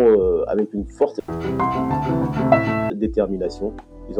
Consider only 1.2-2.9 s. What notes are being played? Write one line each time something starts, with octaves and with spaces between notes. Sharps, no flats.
E2
C3 G3
C2 C6
C3 A3
D2 A5
C3 E3
D2
C3 A3
A2 E5
A3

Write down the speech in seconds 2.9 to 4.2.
détermination, ils